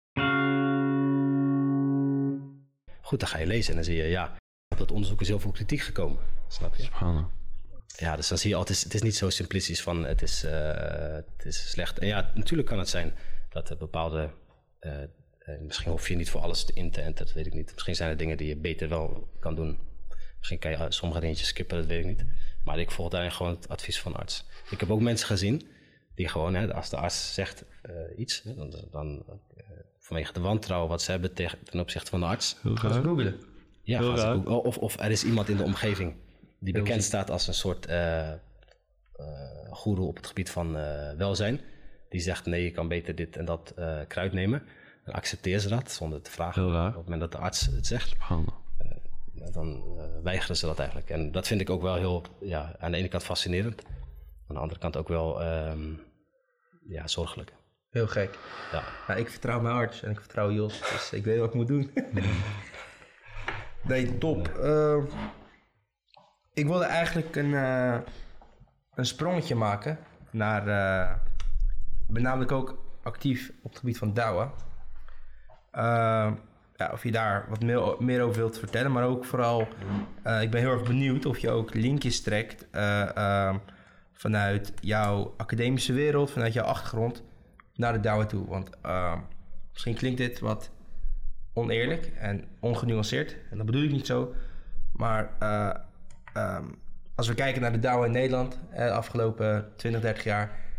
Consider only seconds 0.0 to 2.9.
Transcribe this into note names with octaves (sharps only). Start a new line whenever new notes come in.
C#3 F#4 F5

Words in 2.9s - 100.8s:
Goed, dan ga je lezen en dan zie je, ja, op dat onderzoek is heel veel kritiek gekomen. Snap je? Ja, dus dan zie je al, het is, het is niet zo simplistisch van het is, eh, het is slecht. En ja, natuurlijk kan het zijn dat er bepaalde, misschien hoef je niet voor alles te in te enten, dat weet ik niet. Misschien zijn er dingen die je beter wel kan doen. Misschien kan je eh, sommige dingetjes skippen, dat weet ik niet. Maar ik volg daarin gewoon het advies van de arts. Ik heb ook mensen gezien die gewoon, hè, als de arts zegt eh, iets, dan, dan eh, vanwege de wantrouwen wat ze hebben tegen, ten opzichte van de arts, Heel googelen. ja, Heel gaan ze raar. ook- of, of er is iemand in de omgeving die bekend staat als een soort eh eh goeroe op het gebied van eh, welzijn. Die zegt nee, je kan beter dit en dat eh, kruid nemen. Dan accepteren ze dat zonder te vragen. Heel raar. Op het moment dat de arts het zegt, ja, dan eh, weigeren ze dat eigenlijk. En dat vind ik ook wel heel, ja, aan de ene kant fascinerend. Aan de andere kant ook wel, ehm, ja, zorgelijk. Heel gek. Ja. Nou, ik vertrouw mijn arts en ik vertrouw Jos, dus ik weet wat ik moet doen. nee, top. Eh, ik wilde eigenlijk een, eh, een sprongetje maken naar... eh ik ben namelijk ook actief op het gebied van douwen. Eh, ja, of je daar wat meer, meer over wilt vertellen, maar ook vooral... eh, ik ben heel erg benieuwd of je ook linkjes trekt eh, ehm, vanuit jouw academische wereld, vanuit jouw achtergrond naar de douwen toe. Want uh, misschien klinkt dit wat oneerlijk en ongenuanceerd. En dat bedoel ik niet zo. Maar um, als we kijken naar de douwen in Nederland eh, de afgelopen 20, 30 jaar...